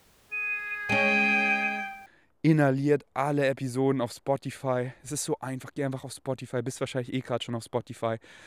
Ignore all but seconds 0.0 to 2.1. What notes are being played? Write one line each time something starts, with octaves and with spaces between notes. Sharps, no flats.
G#4 D#7
G#3 C#4 G5 D#7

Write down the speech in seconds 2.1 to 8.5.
Inhaliert alle Episoden auf Spotify. Es ist so einfach, geh einfach auf Spotify, bist wahrscheinlich eh gerade schon auf Spotify.